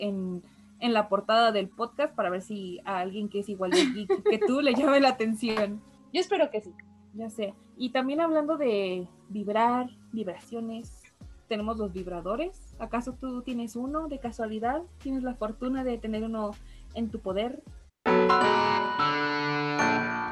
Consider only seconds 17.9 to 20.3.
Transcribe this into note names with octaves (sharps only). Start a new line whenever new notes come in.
F#3 B3 A4
F#4 B5 C6 E6 F#6
B2 G#3 D5 A#5 F#7
D3 E6
A#1 A5 G6 D7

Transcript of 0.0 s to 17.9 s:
en, en la portada del podcast para ver si a alguien que es igual de geek que tú le llame la atención. Yo espero que sí. Ya sé. Y también hablando de vibrar, vibraciones, tenemos los vibradores. ¿Acaso tú tienes uno de casualidad? ¿Tienes la fortuna de tener uno en tu poder?